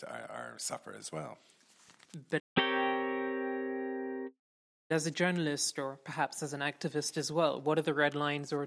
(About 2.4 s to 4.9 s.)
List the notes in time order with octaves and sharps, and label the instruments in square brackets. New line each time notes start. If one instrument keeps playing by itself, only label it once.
[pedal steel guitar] C4 G4 A#4 C#5 G5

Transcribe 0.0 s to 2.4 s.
are, are suffer as well. But